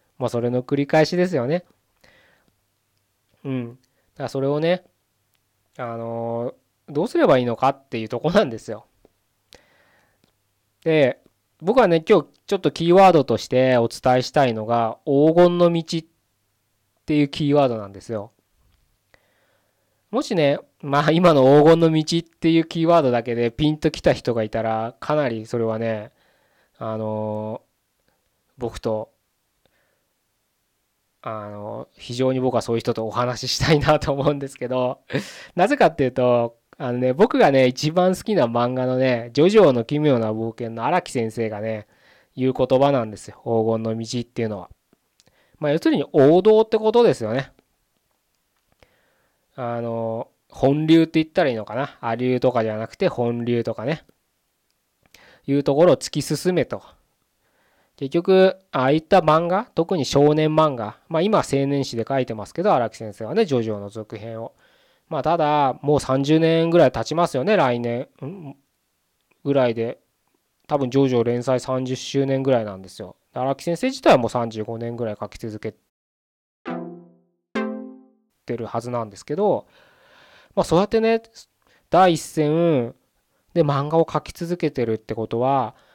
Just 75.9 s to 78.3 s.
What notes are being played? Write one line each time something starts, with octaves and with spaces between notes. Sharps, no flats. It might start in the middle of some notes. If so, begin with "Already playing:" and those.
F3 B3 E4 G4
A3 C4 G4 C5